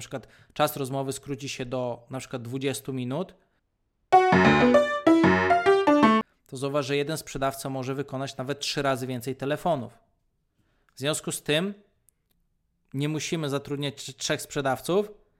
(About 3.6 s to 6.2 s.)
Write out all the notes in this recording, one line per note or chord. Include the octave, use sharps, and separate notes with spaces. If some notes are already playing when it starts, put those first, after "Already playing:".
F#4
F#2
D2
B3
D5
E4
F#2
F5
G4
D4
A3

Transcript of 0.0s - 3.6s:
przykład czas rozmowy skróci się do na przykład 20 minut,